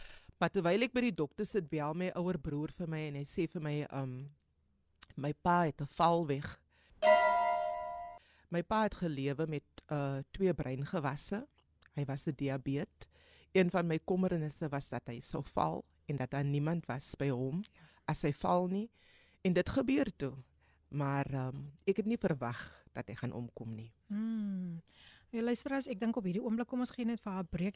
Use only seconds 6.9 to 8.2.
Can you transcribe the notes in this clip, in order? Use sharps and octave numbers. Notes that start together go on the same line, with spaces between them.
D#5 F5 A#5 B5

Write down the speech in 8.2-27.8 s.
My pa het gelewe met uh twee breingewasse. Hy was 'n diabetes. Een van my kommernisse was dat hy sou val en dat daar niemand was by hom as hy val nie. En dit gebeur toe. Maar um ek het nie verwag dat hy gaan omkom nie. Mm. Ja, luister as ek dink op hierdie oomblik kom ons gee net vir haar breek.